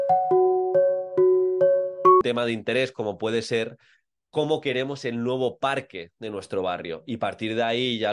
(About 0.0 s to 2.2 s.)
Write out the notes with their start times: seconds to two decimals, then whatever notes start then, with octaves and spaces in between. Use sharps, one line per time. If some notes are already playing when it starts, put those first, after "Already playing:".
Already playing: C#5
0.09 F#5
0.31 F#4
0.74 C#5
1.18 F#4
1.61 C#5
2.05 F#4 C#6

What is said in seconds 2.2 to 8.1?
tema de interés como puede ser cómo queremos el nuevo parque de nuestro barrio y partir de ahí ya